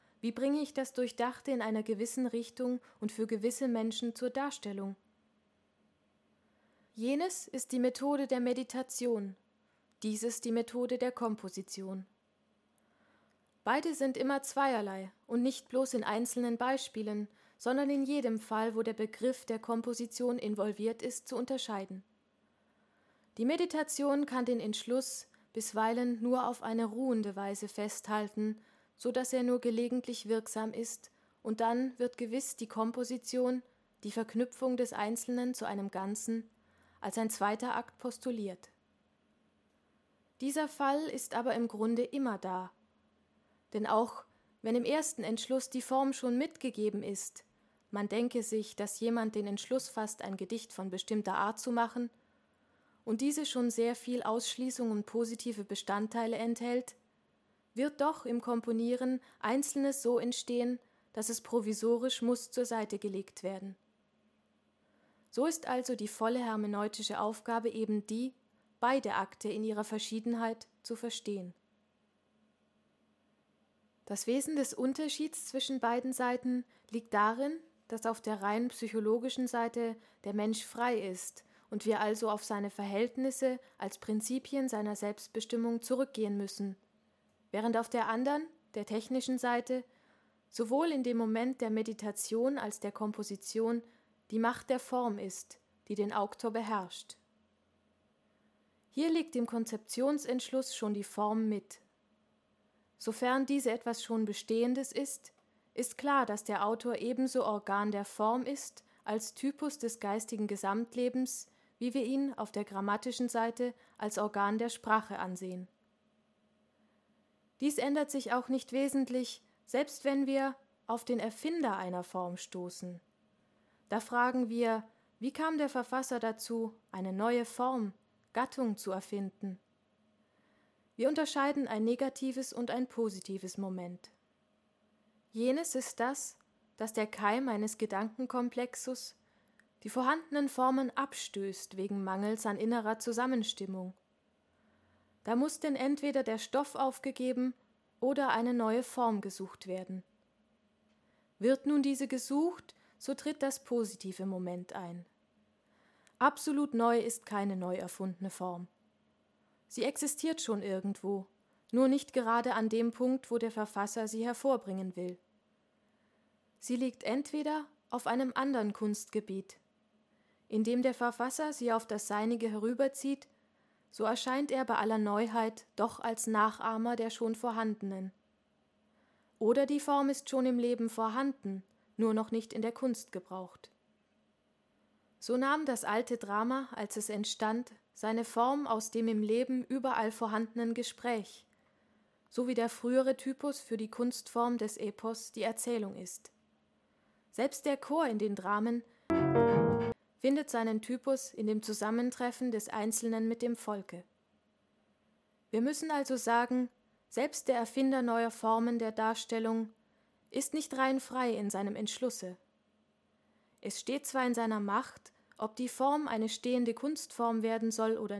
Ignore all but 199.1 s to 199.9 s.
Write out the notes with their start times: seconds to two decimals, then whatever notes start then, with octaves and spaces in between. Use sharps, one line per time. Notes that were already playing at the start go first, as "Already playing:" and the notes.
Already playing: F#2 E4
199.18 C#3 F#3
199.35 G2 A#3
199.52 E3 G#3
199.68 A2